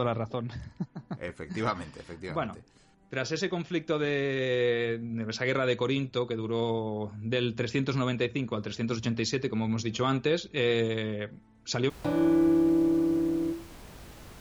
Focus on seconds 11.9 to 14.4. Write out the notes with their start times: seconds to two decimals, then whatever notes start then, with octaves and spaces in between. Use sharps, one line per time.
12.04 F#2 E3 D4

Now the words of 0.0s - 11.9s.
la razón. Efectivamente, efectivamente. Bueno, tras ese conflicto de, esa guerra de Corinto que duró del 395 al 387, como hemos dicho antes, eh, salió